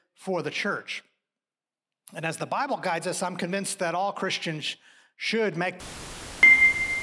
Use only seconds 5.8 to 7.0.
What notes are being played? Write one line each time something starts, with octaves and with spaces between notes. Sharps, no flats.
C7